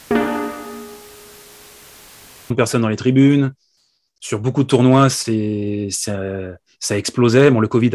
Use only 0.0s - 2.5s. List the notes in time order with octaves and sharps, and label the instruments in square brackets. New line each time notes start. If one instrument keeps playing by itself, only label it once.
[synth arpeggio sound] A#3 D4 [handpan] G#4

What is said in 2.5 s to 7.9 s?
de personnes dans les tribunes. Sur beaucoup de tournois, c'est ça, explosait. Bon, le Covid